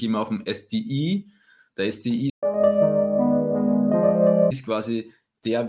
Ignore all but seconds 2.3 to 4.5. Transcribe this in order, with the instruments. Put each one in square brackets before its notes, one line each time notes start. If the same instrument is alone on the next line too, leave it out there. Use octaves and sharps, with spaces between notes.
[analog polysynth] G#3 [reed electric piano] D5
[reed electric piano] D#5
D5
[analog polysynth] D#3
B3
G#3
[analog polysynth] F3 [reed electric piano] D#5
[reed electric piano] D5
C5
D5